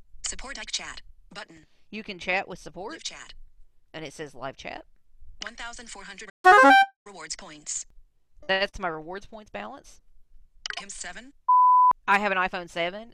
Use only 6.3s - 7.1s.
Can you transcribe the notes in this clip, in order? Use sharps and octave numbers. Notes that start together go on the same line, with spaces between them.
F#4
G#4
C5
C#4
G5